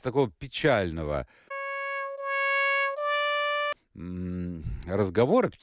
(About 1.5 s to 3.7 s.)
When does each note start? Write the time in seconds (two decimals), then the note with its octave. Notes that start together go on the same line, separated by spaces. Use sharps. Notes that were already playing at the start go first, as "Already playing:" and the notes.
Already playing: C#5
2.18 C#5
2.97 D5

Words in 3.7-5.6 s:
разговора,